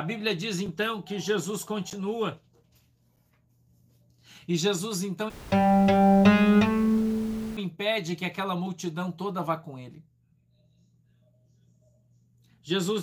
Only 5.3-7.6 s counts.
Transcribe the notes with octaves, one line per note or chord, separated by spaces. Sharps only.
G3
G3
G#3
A3